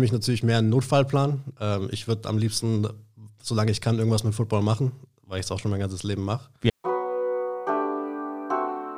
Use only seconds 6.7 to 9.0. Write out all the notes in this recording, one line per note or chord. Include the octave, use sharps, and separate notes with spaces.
F#3 B3 F#4 B4
A3 D4 G4 D5
A3 C4 F#4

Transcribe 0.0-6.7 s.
mich natürlich mehr ein Notfallplan. Ähm, ich würde am liebsten, solange ich kann, irgendwas mit Football machen, weil ich es auch schon mein ganzes Leben mache. Wie